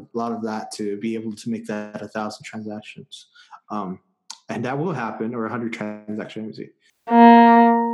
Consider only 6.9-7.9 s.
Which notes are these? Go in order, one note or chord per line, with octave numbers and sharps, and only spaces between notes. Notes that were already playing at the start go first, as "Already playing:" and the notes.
A#3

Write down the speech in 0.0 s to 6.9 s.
a lot of that to be able to make that a thousand transactions. Um, and that will happen, or a hundred transactions.